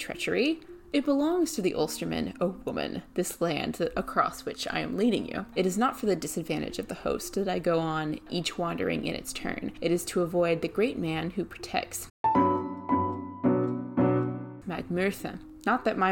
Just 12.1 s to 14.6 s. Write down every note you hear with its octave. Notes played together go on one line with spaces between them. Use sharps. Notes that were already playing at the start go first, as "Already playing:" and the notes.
A5
G2 F#3 B3 D4 B5
G2 F#3 B3 D4 B5
B2 F#3 B3 D4
B2 F#3 B3 D4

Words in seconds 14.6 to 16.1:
Magmurtha. Not that my